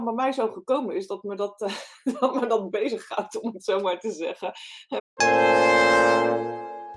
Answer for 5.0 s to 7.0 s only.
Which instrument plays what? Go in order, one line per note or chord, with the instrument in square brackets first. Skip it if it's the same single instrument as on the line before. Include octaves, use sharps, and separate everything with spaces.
[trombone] A#2 [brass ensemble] A3 C#4 A4 [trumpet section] C5 [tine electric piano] G#5